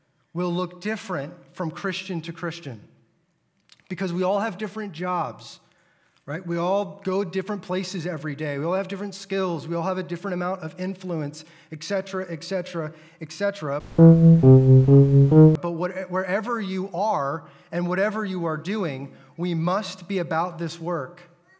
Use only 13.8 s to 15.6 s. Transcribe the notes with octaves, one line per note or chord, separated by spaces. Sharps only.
E3
C3
C#3
D#3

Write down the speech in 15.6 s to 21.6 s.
But what, wherever you are and whatever you are doing, we must be about this work